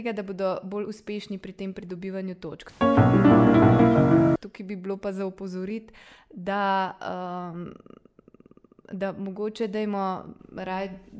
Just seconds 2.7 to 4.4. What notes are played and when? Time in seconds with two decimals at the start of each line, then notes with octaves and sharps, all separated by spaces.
2.81 A#3 C#4 C#5
2.97 B1
3.13 G3
3.24 D4
3.30 A#2 E4
3.46 A#3
3.54 E4
3.62 B1
3.79 A#3 E4
3.95 F#1
4.10 E3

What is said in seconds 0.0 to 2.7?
tega, da bodo bolj uspešni pri tem pridobivanju točk.